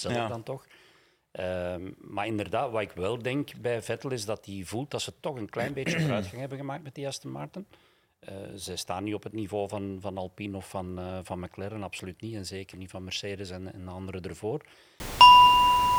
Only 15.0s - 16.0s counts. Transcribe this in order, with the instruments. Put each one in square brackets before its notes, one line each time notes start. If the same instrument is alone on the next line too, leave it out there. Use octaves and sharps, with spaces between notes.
[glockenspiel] B5